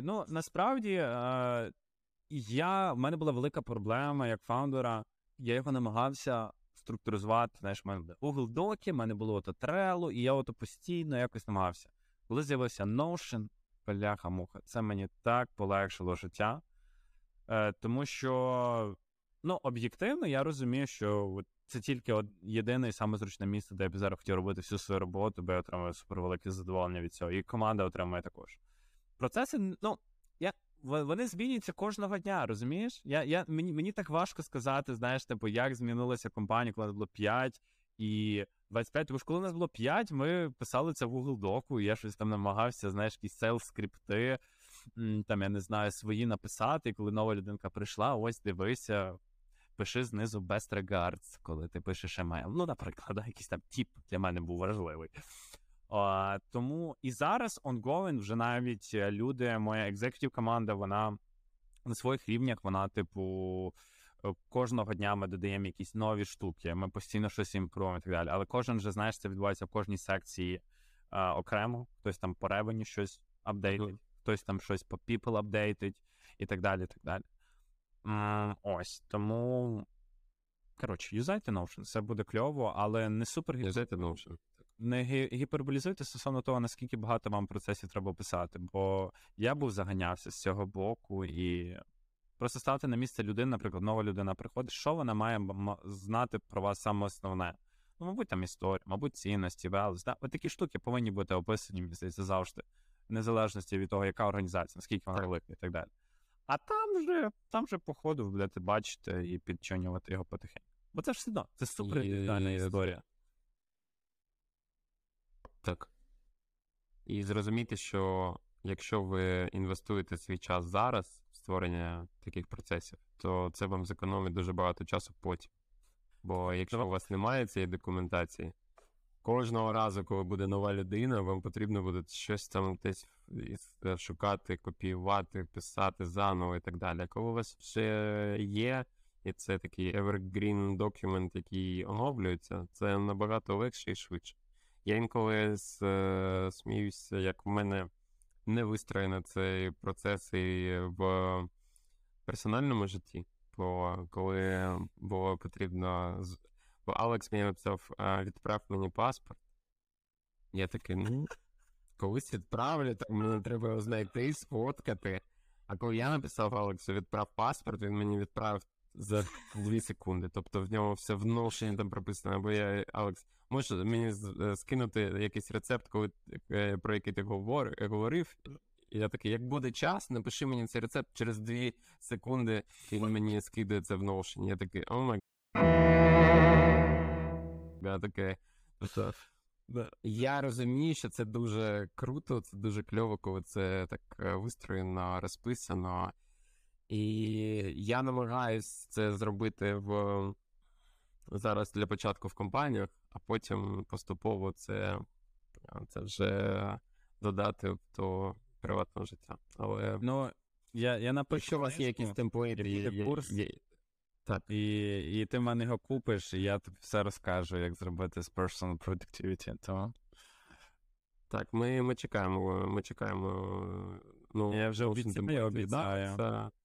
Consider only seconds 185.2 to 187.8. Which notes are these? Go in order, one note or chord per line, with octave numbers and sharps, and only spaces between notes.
D#2 E3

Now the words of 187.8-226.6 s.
God, окей. Я розумію, що це дуже круто, це дуже кльово, коли це так е, вистроєно, розписано. І я намагаюсь це зробити в зараз для початку в компаніях, а потім поступово це, це вже додати до приватного життя. Але Ну, я, я напишу. якщо у вас є якісь темплейти, який є, є, курс? є, так. І, і ти в мене його купиш, і я тобі все розкажу, як зробити з personal productivity. То Так, ми, ми чекаємо. Ми чекаємо. Ну, Я вже обіцяю, обіцяю.